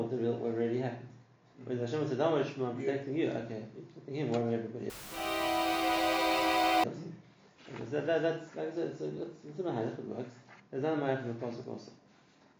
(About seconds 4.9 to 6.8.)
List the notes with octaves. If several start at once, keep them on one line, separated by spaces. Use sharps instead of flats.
E4 G4 C5 D#5 F#5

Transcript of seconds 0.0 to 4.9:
what, the real, what really happened. When Hashem said, don't worry, Shmuel, I'm protecting you, okay, you're protecting him, worrying everybody